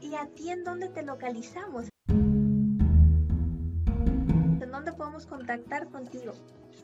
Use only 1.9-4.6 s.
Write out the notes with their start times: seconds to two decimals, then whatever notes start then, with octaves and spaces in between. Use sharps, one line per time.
2.09 C#3 G#3
2.79 D#2 D#4
3.30 E2
3.87 A#3
4.06 C4
4.28 D3 E3